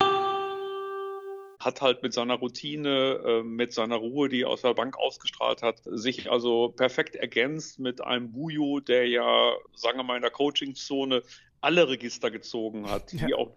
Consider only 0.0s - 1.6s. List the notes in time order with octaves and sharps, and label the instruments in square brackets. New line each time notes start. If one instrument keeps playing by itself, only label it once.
[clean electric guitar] G4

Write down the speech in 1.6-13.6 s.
hat halt mit seiner Routine, äh, mit seiner Ruhe, die er aus der Bank ausgestrahlt hat, sich also perfekt ergänzt mit einem Buju, der ja, sagen wir mal, in der Coachingzone alle Register gezogen hat, ja. wie auch